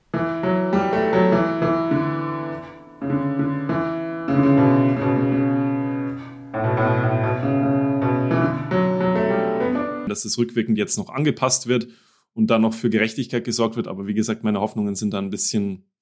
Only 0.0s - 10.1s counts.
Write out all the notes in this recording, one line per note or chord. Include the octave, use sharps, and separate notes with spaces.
E3
F#3
G3
A3
F#3
E3
E3
D3
C#3
D3
D3
E3
C#3
D3
C#3
B2
C#3
B2
C#3
C#3
A2
B2
A2
B2
A2
B2
C#3
C#3
B2
E3
D3
F#3
F#3
A3
G3
B3
D4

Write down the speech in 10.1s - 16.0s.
dass das rückwirkend jetzt noch angepasst wird und dann noch für Gerechtigkeit gesorgt wird. Aber wie gesagt, meine Hoffnungen sind da ein bisschen